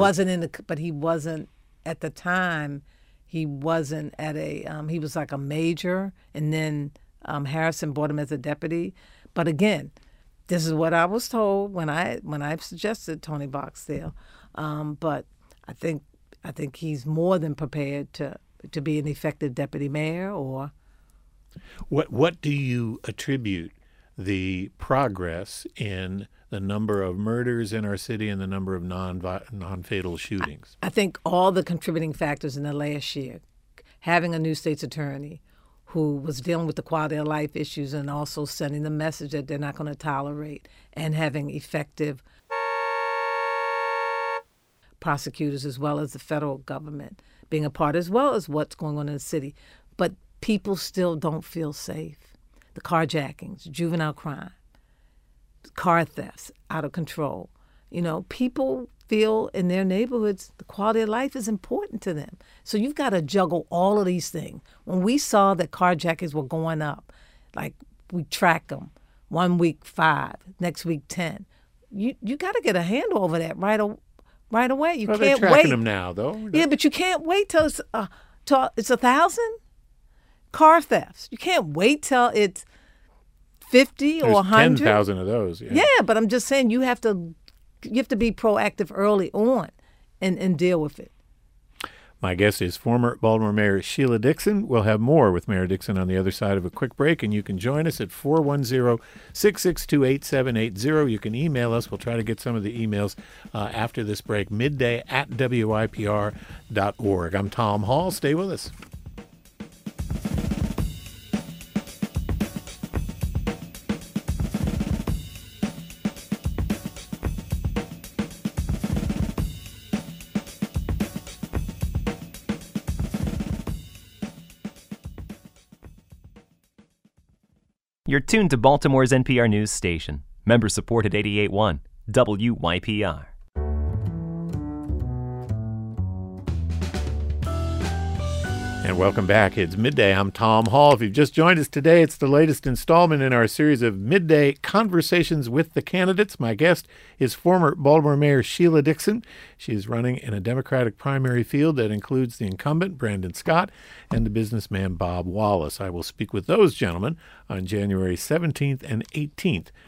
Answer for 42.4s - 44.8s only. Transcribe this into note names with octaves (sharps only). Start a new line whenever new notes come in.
A#4 C#5 A5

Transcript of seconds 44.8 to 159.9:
prosecutors as well as the federal government being a part as well as what's going on in the city. But people still don't feel safe. The carjackings, juvenile crime, car thefts out of control. You know, people feel in their neighborhoods the quality of life is important to them. So you've got to juggle all of these things. When we saw that carjackings were going up, like we track them, one week five, next week ten. You you got to get a handle over that right o- right away. You Well, they're can't tracking wait. them now, though. Yeah, but you can't wait till it's uh, till it's a thousand car thefts. You can't wait till it's fifty or There's a hundred. 10,000 of those. Yeah. Yeah, but I'm just saying you have to you have to be proactive early on and, and deal with it. My guest is former Baltimore Mayor Sheila Dixon. We'll have more with Mayor Dixon on the other side of a quick break, and you can join us at 410 662 8780. You can email us. We'll try to get some of the emails uh, after this break, midday at WYPR.org. I'm Tom Hall. Stay with us. You're tuned to Baltimore's NPR news station. Member supported 881 WYPR. And welcome back. It's midday. I'm Tom Hall. If you've just joined us today, it's the latest installment in our series of midday conversations with the candidates. My guest is former Baltimore Mayor Sheila Dixon. She is running in a Democratic primary field that includes the incumbent, Brandon Scott, and the businessman, Bob Wallace. I will speak with those gentlemen on January 17th and 18th